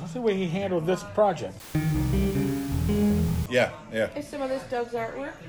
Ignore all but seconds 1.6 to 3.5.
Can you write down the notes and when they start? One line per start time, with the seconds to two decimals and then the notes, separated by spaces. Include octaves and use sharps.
1.75 D#3
1.94 C2
2.13 G3
2.35 C#3
2.72 E1
2.89 G#3
3.10 E2
3.26 D#1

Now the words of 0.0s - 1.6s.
That's the way he handled this project.